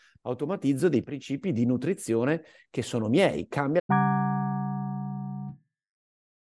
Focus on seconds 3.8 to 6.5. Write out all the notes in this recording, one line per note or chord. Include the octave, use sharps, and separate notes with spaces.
C#3 G3 F#5 A#5 D6 G#6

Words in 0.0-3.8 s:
automatizzo dei principi di nutrizione che sono miei, cambia